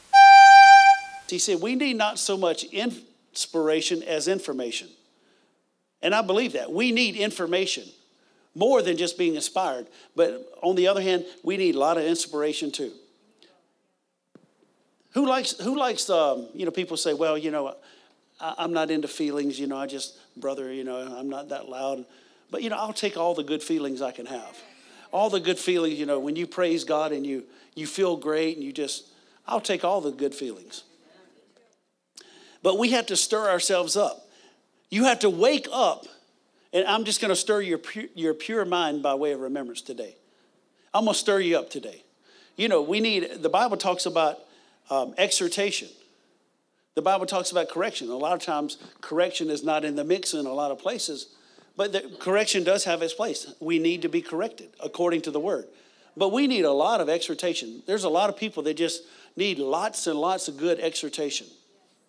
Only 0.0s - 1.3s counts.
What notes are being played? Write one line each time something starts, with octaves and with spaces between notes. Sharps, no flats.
G5